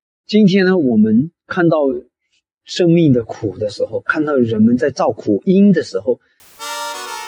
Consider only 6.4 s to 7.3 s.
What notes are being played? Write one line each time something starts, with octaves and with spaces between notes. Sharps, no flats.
D4 A#4
B3 F#4
A4 A#4